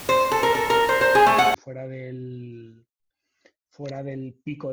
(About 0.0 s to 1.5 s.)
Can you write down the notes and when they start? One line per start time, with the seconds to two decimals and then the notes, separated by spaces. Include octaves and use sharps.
0.09 C5
0.32 A4
0.43 A#4
0.55 A4
0.70 A#4
0.89 C5
1.01 C5
1.15 G#4
1.26 A3
1.38 F#5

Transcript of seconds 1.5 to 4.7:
fuera del, fuera del pico